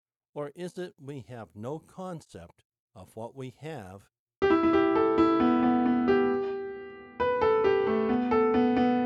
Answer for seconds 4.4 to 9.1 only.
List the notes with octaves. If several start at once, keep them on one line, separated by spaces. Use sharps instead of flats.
G4
E4
E4
G4
A4
E4
B3
B3
B3
G4
B4
A4
G4
A3
B3
A4
B3
B3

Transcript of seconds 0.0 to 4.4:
Or is it we have no concept of what we have